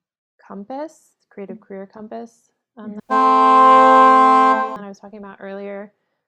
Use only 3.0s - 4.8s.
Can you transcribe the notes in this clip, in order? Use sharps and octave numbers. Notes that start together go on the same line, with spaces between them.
A3 C4 C5